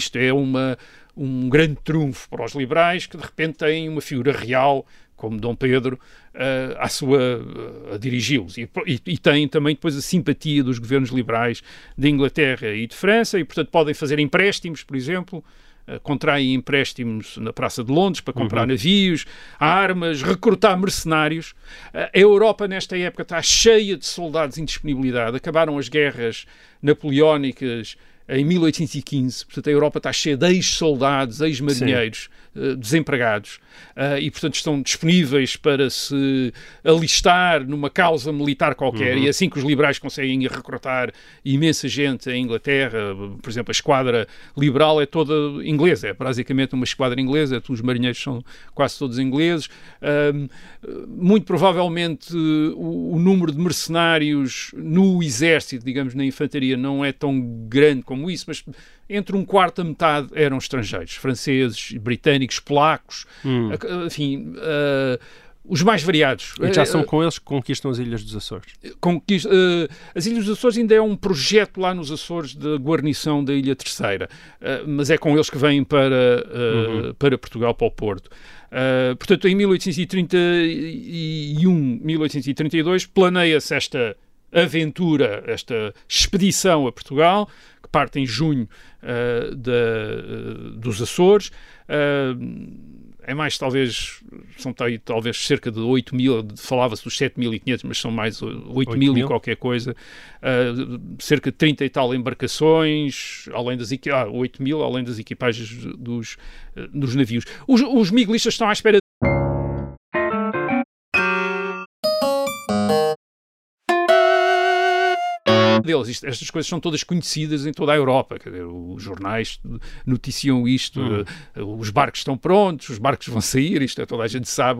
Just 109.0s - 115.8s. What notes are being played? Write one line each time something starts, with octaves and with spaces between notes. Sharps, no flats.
G#1 C#2 C#5 C7
A3 F4 D#5
G#3 A3 A4
D3 F4 C5
B3 C#4 G5
F#3 G4 F#5 D6 F6 D#7 E7
D#5
C#4
D6
G#2
D#3
F4
F#4 E5 F5
A2 F#4 C#5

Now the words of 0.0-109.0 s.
isto é uma, um grande trunfo para os liberais que de repente têm uma figura real como Dom Pedro à sua uh, a dirigi-los e, e, e têm também depois a simpatia dos governos liberais de Inglaterra e de França e portanto podem fazer empréstimos, por exemplo, contraem empréstimos na Praça de Londres para comprar uhum. navios, armas, recrutar mercenários. a Europa nesta época está cheia de soldados em disponibilidade. Acabaram as guerras napoleónicas em 1815. Portanto, a Europa está cheia de ex-soldados, ex-marinheiros uh, desempregados uh, e, portanto, estão disponíveis para se alistar numa causa militar qualquer. Uhum. E assim que os liberais conseguem recrutar imensa gente em Inglaterra, por exemplo, a esquadra liberal é toda inglesa, é basicamente uma esquadra inglesa, os marinheiros são quase todos ingleses. Uh, muito provavelmente o, o número de mercenários no exército, digamos, na infantaria, não é tão grande como isso, mas entre um quarto a metade eram estrangeiros, franceses, britânicos, polacos, Hum. enfim, ah, os mais variados. E já são com eles que conquistam as Ilhas dos Açores. eh, as Ilhas dos Açores ainda é um projeto lá nos Açores de guarnição da Ilha Terceira, Eh, mas é com eles que vêm para, eh, para Portugal, para o Porto. Portanto, em 1831, 1832, planeia-se esta aventura, esta expedição a Portugal, que parte em junho da, dos Açores. É mais, talvez, são tal- talvez cerca de 8 mil, falava-se dos 7.500, mas são mais 8 mil e mil? qualquer coisa, uh, cerca de 30 e tal embarcações, além das, ah, 8 mil, além das equipagens dos, uh, dos navios. Os, os miguelistas estão à espera